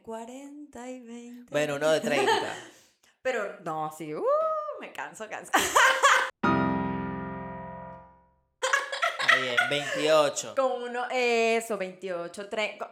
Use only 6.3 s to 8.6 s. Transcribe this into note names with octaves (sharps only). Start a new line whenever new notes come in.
C2 F2 G3 D#6 F6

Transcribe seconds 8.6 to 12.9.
Bien, 28. Con uno, eso, 28, 30.